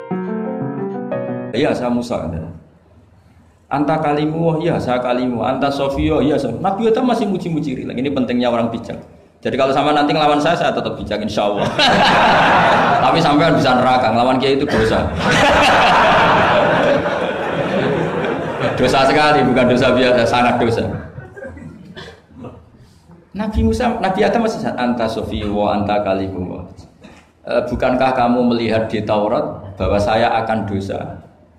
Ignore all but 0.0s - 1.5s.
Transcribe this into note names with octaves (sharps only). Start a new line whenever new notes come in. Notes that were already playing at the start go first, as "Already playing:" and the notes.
Already playing: A#4 C5
F#3
A3
C4
C#3
G3
B3
B2 C#5 D#5
B2